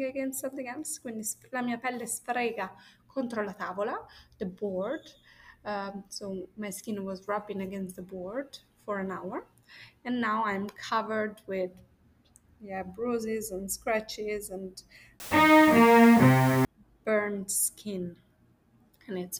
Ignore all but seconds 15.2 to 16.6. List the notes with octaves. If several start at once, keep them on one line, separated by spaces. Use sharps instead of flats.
D#4
A#3
C3